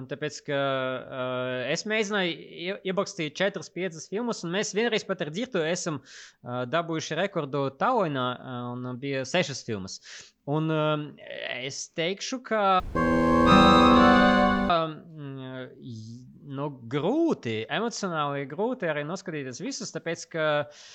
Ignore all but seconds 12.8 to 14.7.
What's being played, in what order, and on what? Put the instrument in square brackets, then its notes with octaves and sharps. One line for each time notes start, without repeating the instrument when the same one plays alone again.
[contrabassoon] E2 [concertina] C5 C#5
[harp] G3 B3 [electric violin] D#6 E6
[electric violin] D5 F#5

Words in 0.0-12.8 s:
Un tāpēc, ka uh, es mēģināju ie- iebakstīt 4-5 filmas, un mēs vienreiz pat ar dzirtu esam uh, dabūjuši rekordu uh, un bija 6 filmas. Un um, es teikšu, ka